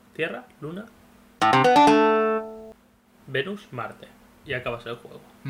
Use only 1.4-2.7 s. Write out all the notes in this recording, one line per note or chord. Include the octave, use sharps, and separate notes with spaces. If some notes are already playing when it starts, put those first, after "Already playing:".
A2
C3
B3
D4
A3